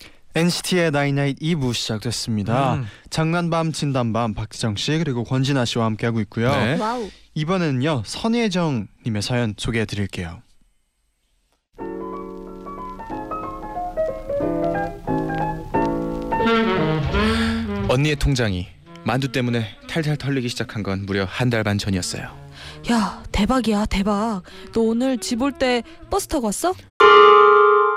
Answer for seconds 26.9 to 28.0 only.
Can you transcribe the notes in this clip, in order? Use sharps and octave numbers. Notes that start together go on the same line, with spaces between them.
G#4 A4 C6 D6 F6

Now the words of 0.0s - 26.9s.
NCT의 나이나잇 2부 시작됐습니다. 음. 장난밤 진담밤 박재정 씨 그리고 권진아 씨와 함께하고 있고요. 네. Wow. 이번에는요 선예정 님의 사연 소개해 드릴게요. 언니의 통장이 만두 때문에 탈탈 털리기 시작한 건 무려 한 달 반 전이었어요. 야 대박이야 대박. 너 오늘 집 올 때 버스 타고 왔어?